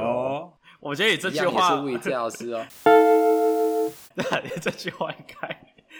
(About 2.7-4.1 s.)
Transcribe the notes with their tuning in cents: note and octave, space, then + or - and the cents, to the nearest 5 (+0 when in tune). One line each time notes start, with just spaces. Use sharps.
D#4 +40 A4 +0 F5 +0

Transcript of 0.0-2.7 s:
哦，我觉得你这句话也是物理治疗师哦。